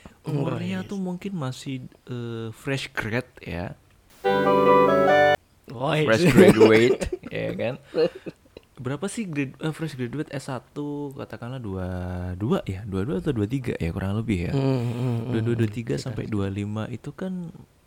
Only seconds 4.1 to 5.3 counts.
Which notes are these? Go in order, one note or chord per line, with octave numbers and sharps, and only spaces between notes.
F#2 D3 G3 G4 B4
B4 D5
B4 D5
C#5 E5
G2 D3 G3 D5 F#5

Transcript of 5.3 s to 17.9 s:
Oh, fresh graduate ya kan? Berapa sih grade, eh, fresh graduate S1 katakanlah dua dua ya? Dua dua atau dua tiga ya? Kurang lebih ya. Hmm, hmm, dua dua hmm. dua tiga sampai dua lima itu kan